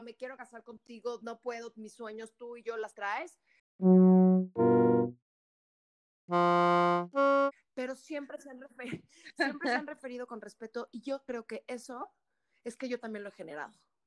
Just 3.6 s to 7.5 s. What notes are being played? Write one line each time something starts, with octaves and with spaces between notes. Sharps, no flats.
F#3
G2 B2 F4 A#4
F3
C#4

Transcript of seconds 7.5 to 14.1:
pero siempre se han, refer- siempre se han referido con respeto y yo creo que eso es que yo también lo he generado.